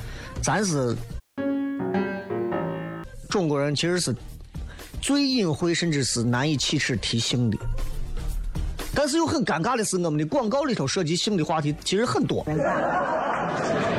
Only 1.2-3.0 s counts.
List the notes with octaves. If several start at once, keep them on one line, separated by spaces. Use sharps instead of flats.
C#4
B1
G3
A#2
A1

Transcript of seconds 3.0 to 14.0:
中国人，其实是最隐晦甚至是难以启齿提性的。但是又很尴尬的是，我们的广告里头涉及性的话题其实很多。